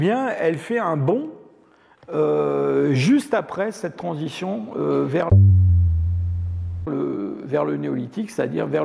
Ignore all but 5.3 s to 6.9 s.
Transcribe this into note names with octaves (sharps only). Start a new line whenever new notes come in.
G2
F#2
F2
E2
F2